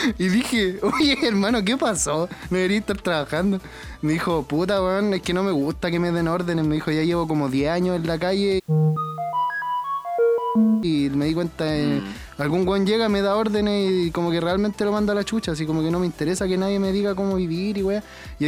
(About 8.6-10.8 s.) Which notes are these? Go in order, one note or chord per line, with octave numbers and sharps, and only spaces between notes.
D#3
D#6
F5
B5
G#6
B5
C#6
F5
A#4
B5
A3